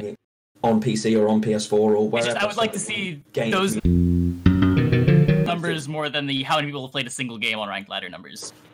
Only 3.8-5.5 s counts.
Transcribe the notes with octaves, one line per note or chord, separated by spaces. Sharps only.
F2
F#2
F#2
B2 D#3
B2 D#3
D3 F3
D#3 F#3